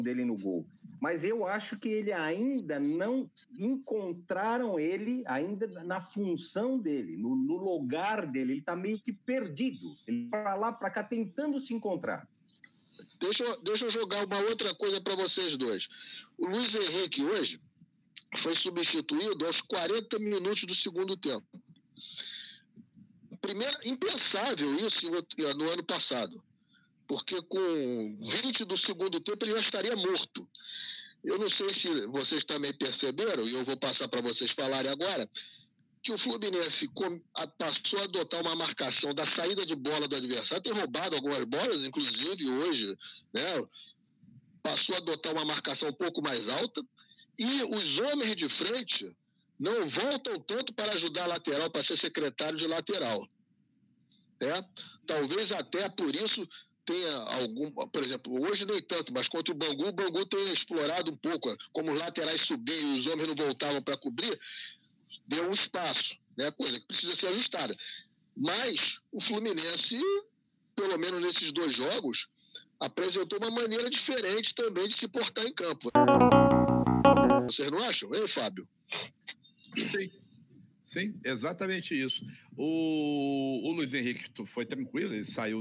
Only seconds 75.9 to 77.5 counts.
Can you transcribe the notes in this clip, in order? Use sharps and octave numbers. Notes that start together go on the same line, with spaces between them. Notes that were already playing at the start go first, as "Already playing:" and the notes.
B2 D4
C#4
B1
B3
B1 C#4
B1
B1
B1
B1 C#4
C#4
B2
C#4